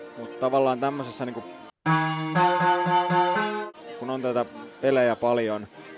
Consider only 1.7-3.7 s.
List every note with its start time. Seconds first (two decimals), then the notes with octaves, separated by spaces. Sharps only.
1.86 D#3
2.35 F3
2.60 F3
2.86 F3
3.10 F3
3.35 G#3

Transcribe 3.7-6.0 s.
kun on tätä pelejä paljon,